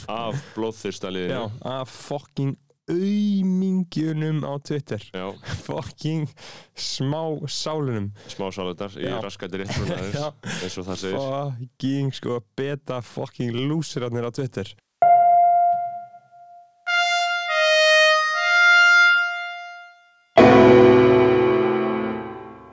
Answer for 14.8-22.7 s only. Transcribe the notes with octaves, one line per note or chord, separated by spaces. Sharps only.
F5
F5
D#5
F5
D#2 A2 C3 F#4 B4 E5